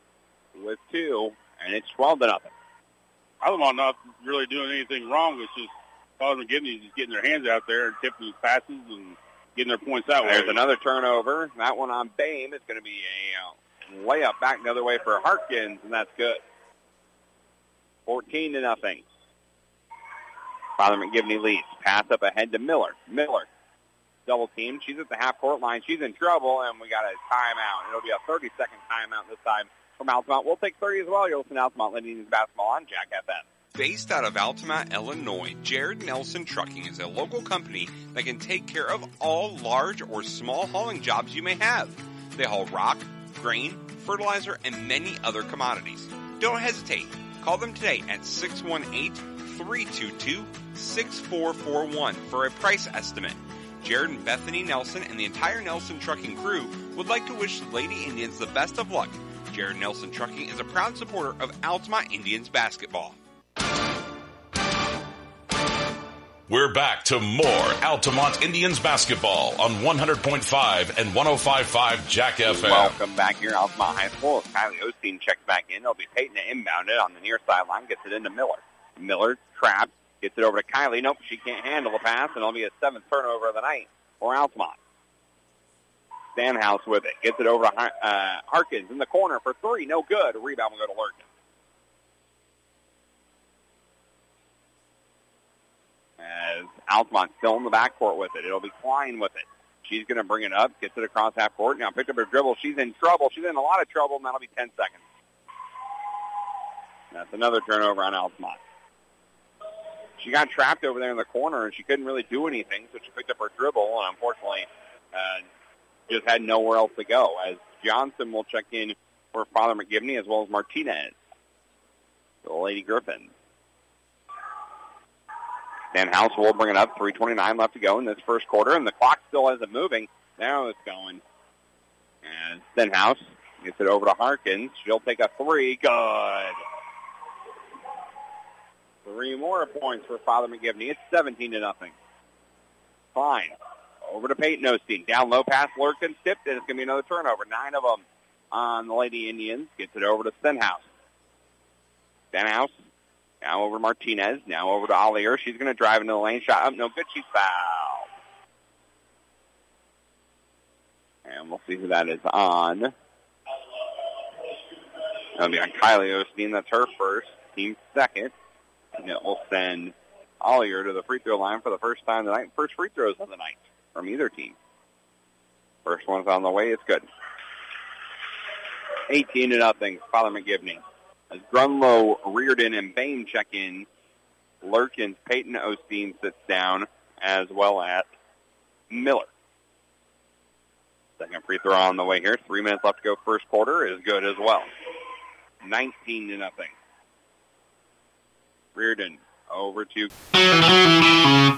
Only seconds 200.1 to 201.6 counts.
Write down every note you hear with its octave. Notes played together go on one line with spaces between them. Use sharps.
F#3
E3
E3
F#3
E3
E3
C#3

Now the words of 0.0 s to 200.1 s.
with two, and it's 12 to nothing. Altamont not really doing anything wrong. It's just Father McGivney just getting their hands out there and tipping these passes and getting their points that way. There's another turnover. That one on Bame is going to be a uh, layup back the other way for Harkins, and that's good. 14 to nothing. Father McGivney leads. Pass up ahead to Miller. Miller. Double team. She's at the half court line. She's in trouble, and we got a timeout. It'll be a 30 second timeout this time from Altamont. We'll take 30 as well. You're listening to Altamont Ladies Basketball on Jack FM. Based out of Altamont, Illinois, Jared Nelson Trucking is a local company that can take care of all large or small hauling jobs you may have. They haul rock, grain, fertilizer, and many other commodities. Don't hesitate. Call them today at 618-322-6441 for a price estimate. Jared and Bethany Nelson and the entire Nelson Trucking crew would like to wish the Lady Indians the best of luck. Jared Nelson Trucking is a proud supporter of Altamont Indians basketball. We're back to more Altamont Indians basketball on 100.5 and 105.5 Jack FM. Welcome back here, Altamont High School. Kylie Osteen checks back in. It'll be Peyton to inbound it on the near sideline, gets it into Miller. Miller trapped, gets it over to Kylie. Nope, she can't handle the pass, and it'll be a seventh turnover of the night for Altamont. Stanhouse with it. Gets it over to uh, Harkins in the corner for three. No good. Rebound will go to Lurkin. As Altamont still in the backcourt with it. It'll be Klein with it. She's going to bring it up, gets it across half court. Now picked up her dribble. She's in trouble. She's in a lot of trouble, and that'll be 10 seconds. That's another turnover on Altamont. She got trapped over there in the corner, and she couldn't really do anything, so she picked up her dribble, and unfortunately uh, just had nowhere else to go. As Johnson will check in for Father McGivney as well as Martinez. The Lady Griffins. House will bring it up. 3.29 left to go in this first quarter, and the clock still isn't moving. Now it's going. And Stenhouse gets it over to Harkins. She'll take a three. Good. Three more points for Father McGivney. It's 17 to nothing. Fine. Over to Peyton Osteen. Down low pass, Lurkin tipped, and it's going to be another turnover. Nine of them on the Lady Indians. Gets it over to Stenhouse. Stenhouse now over to Martinez. Now over to Ollier. She's going to drive into the lane. Shot up. No good. She's fouled. And we'll see who that is on. That'll be on Kylie Osteen. That's her first. Team second. And it will send Ollier to the free throw line for the first time tonight. First free throws of the night from either team. First one's on the way. It's good. 18 to nothing. Father McGivney. As Grunlow, Reardon, and Bain check in, Lurkins, Peyton Osteen sits down, as well as Miller. Second free throw on the way here. Three minutes left to go first quarter is good as well. 19 to nothing. Reardon over to